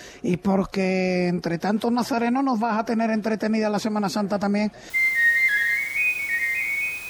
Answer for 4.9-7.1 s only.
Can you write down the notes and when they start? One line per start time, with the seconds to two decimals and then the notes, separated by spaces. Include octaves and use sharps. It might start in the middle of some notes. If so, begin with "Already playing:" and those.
4.94 C7
5.15 A#6
5.34 C7
5.49 G#6
5.57 A#6
5.68 C7
5.77 C#7
5.91 C#7
5.97 D#7
6.18 C#7
6.29 A#6
6.39 C7
6.55 D#7
6.60 C#7
6.80 D#7